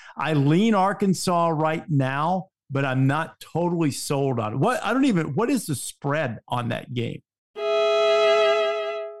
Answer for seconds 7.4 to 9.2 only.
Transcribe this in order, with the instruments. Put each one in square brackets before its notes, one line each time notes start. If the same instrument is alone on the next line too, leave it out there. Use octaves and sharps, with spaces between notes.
[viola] G#4 E5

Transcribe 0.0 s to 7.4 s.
I lean Arkansas right now, but I'm not totally sold on it. What I don't even what is the spread on that game?